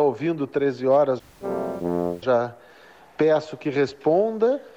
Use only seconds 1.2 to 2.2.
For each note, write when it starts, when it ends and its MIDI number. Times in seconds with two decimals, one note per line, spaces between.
1.43 1.75 41
1.43 1.75 48
1.43 1.75 54
1.43 1.75 55
1.43 1.75 57
1.43 1.75 58
1.80 2.12 41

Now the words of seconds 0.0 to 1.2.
ouvindo 13 horas,